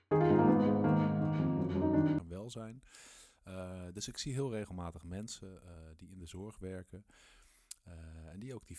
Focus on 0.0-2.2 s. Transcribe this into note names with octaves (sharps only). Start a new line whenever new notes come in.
D#3 G#4
F4
G#2 D#4
A#3
G#2 B3
G#2
D#3 A#3
D#3
D#3
F2
F#2
F#2
D#4
D#3 D4